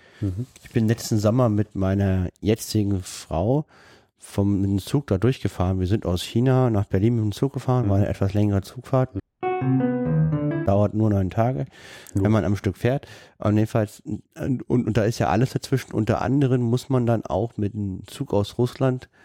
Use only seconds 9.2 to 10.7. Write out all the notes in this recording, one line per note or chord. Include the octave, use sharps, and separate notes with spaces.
F#4
C3
B3
D#2
D3
E4